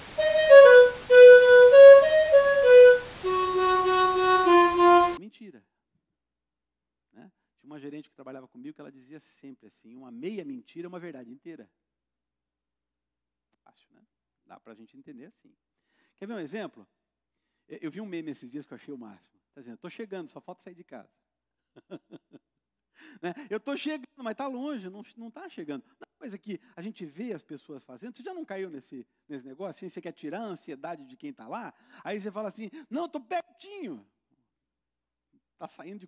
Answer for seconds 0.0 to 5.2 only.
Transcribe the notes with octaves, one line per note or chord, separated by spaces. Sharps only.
D#5
D#5
C#5
B4
B4
B4
C#5
D#5
C#5
B4
F#4
F#4
F#4
F#4
F4
F4